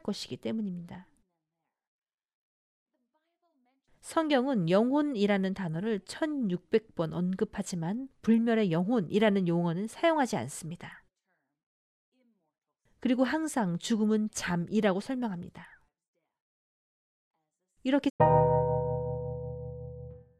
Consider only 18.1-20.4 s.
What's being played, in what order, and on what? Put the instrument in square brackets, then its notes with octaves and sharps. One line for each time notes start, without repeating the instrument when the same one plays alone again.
[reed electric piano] D#2 B2 B4 D#5 G5 A#5